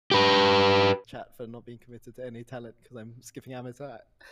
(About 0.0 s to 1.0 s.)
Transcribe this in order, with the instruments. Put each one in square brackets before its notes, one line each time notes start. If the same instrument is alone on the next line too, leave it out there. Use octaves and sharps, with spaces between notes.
[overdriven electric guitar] G4 B4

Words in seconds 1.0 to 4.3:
chat for not being committed to any talent because I'm skipping amateur.